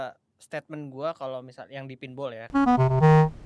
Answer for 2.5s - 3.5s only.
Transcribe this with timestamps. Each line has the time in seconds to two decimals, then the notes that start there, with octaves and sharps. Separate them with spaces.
2.55 C#4
2.66 B3
2.78 C3
2.89 C3
3.01 D#3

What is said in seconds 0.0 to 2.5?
statement gue kalau misal yang di pinball ya.